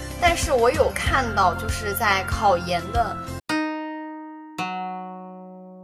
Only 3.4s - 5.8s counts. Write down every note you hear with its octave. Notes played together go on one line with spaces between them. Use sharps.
D#4
F#3